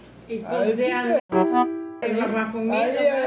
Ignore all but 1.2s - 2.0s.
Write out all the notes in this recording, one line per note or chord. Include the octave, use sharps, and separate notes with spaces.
F#3 E4 G4
B3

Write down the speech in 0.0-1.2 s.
E todo Aí,